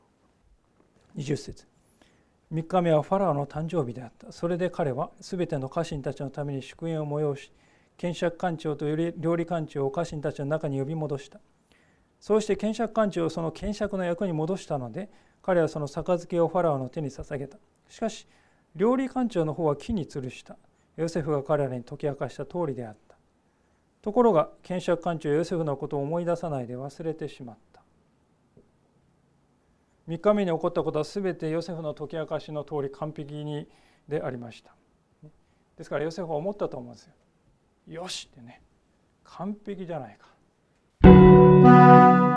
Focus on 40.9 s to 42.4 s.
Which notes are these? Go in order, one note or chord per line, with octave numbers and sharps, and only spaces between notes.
D3 F#3 F#4 B4
B3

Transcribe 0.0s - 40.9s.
20節。3日目はファラオの誕生日であった。それで彼は全ての家臣たちのために祝宴を催し検釈官長と料理官長を家臣たちの中に呼び戻した。そうして検釈官長をその検釈の役に戻したので彼はその杯をファラオの手に捧げた。しかし料理官長の方は木に吊るした。ヨセフが彼らに解き明かした通りであった。ところが検釈官長ヨセフのことを思い出さないで忘れてしまった。3日目に起こったことは全てヨセフの解き明かしの通り完璧に でありました。ですからヨセフは思ったと思うんですよ。よしってね。完璧じゃないか。